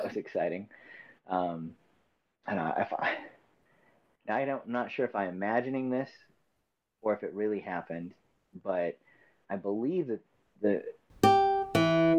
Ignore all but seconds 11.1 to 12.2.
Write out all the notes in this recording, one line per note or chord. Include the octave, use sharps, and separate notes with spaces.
G4
E3